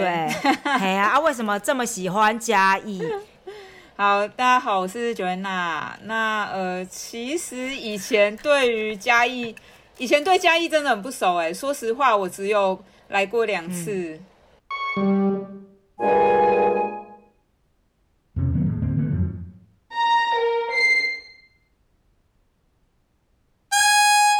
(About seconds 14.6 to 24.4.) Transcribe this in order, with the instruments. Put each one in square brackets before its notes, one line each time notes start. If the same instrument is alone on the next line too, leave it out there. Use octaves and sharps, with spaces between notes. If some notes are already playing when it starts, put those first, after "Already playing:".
[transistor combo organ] C#6
G3
[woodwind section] G2 A#2 G3 G#3 G#4 G#5
[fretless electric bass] E2 C3 C#4
D#3 F#3 A#3 B3
D#2 A2 G#3
A2 D3 A#3 C4
D3 E3 A3 B3
F2 G#2 F3 F#3
[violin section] A#5
A#4
C7
[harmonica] G#5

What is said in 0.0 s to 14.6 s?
对，哎呀，啊，为什么这么喜欢嘉义？好，大家好，我是九安娜。那呃，其实以前对于嘉义，以前对嘉义真的很不熟哎。说实话，我只有来过两次。